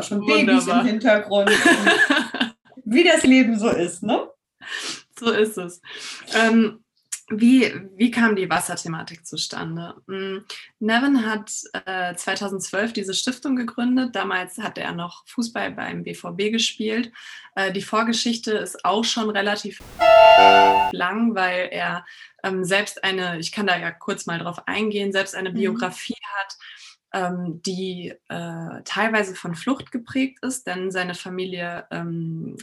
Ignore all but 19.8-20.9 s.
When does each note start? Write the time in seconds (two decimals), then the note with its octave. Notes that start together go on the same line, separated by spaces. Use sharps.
20.01 E5 F5 A5
20.37 G2 F#5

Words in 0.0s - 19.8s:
schon Babys im Hintergrund. wie das Leben so ist, ne? So ist es. Ähm, wie, wie kam die Wasserthematik zustande? Hm, Nevin hat äh, 2012 diese Stiftung gegründet. Damals hatte er noch Fußball beim BVB gespielt. Äh, die Vorgeschichte ist auch schon relativ